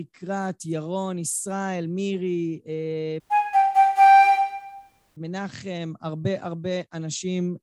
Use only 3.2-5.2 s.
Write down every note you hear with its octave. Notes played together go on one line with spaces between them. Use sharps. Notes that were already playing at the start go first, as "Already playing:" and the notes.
G#5
G5
G5
G5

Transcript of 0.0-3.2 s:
יקרת, ירון, ישראל, מירי, אה,